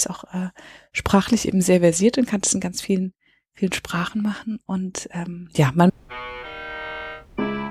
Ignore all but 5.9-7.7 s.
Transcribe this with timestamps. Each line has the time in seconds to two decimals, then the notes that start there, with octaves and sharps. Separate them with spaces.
6.10 B2
6.44 G3 A#3 D#4
7.38 C#2 E4 D5